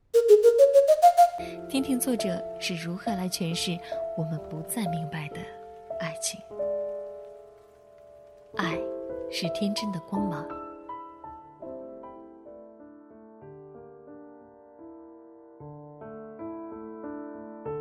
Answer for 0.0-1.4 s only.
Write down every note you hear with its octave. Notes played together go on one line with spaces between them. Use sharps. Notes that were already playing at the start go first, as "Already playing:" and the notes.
A#4
G#4
A#4
C#5
C#5
D#5
F5
F5